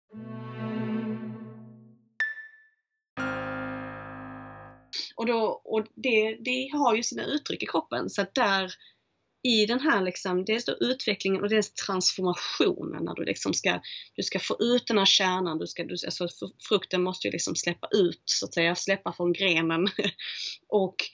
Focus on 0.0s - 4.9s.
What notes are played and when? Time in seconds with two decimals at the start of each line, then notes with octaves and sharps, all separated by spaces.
0.12 B2 A3
2.20 A6
3.17 G#1 C4 F6